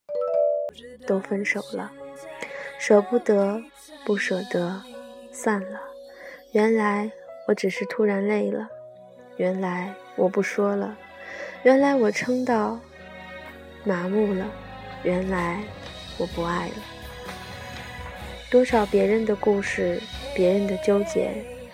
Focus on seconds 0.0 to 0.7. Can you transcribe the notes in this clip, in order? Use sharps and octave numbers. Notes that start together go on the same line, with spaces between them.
D5
B4
E6
E5
D5